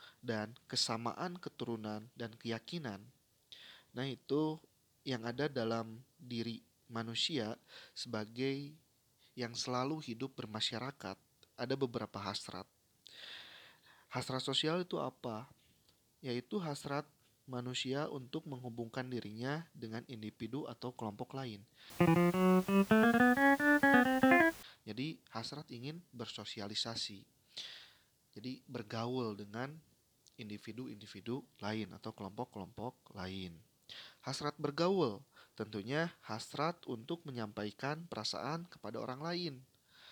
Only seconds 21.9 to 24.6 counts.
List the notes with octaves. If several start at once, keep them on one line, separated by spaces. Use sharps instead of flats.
F3
E3
F3
F#3
G3
A3
A#3
A#3
B3
C#4
D4
C#4
B3
C4
C4
F4
E4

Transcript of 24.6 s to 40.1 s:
Jadi hasrat ingin bersosialisasi. Jadi bergaul dengan individu-individu lain atau kelompok-kelompok lain. Hasrat bergaul tentunya hasrat untuk menyampaikan perasaan kepada orang lain.